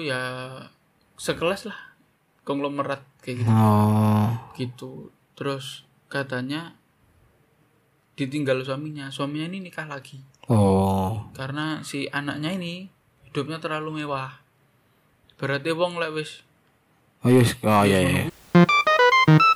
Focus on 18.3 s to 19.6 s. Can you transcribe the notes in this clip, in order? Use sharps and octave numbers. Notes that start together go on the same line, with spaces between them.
F3
D6
D#5
B4
C6
D#3
E6